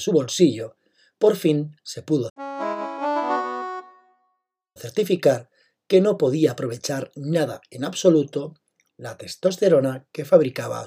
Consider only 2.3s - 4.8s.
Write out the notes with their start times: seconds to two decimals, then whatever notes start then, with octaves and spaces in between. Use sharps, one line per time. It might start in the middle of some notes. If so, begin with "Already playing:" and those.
2.38 C#4
2.59 G#3 E4
2.80 C#4
3.01 D4
3.15 E4
3.22 B3
3.29 F#4
3.43 B3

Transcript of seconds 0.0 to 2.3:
su bolsillo por fin se pudo